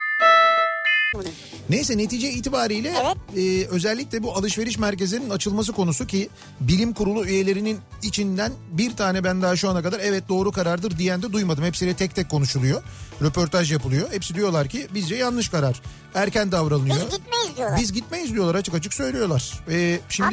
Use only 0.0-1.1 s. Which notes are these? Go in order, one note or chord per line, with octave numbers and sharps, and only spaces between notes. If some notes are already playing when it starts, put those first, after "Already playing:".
Already playing: D#6 A6 C7
E5
A6 C7 D#7 F#7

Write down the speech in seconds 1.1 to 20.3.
bunu. Neyse netice itibariyle Evet. e, özellikle bu alışveriş merkezlerinin açılması konusu ki bilim kurulu üyelerinin içinden bir tane ben daha şu ana kadar evet doğru karardır diyen de duymadım. Hepsiyle tek tek konuşuluyor. Röportaj yapılıyor. Hepsi diyorlar ki bizce yanlış karar. Erken davranılıyor. Biz gitmeyiz diyorlar. Biz gitmeyiz diyorlar açık açık söylüyorlar. E, şimdi